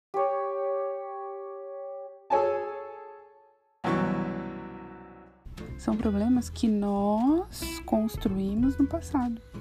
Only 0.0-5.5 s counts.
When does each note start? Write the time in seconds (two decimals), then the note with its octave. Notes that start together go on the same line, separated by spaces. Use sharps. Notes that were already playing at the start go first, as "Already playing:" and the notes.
0.14 G4 C#5
2.30 G#4 A4 C#5 G#5 A5
3.84 C2 F#2 B2 E3 C#6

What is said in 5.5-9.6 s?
são problemas que nós construímos no passado,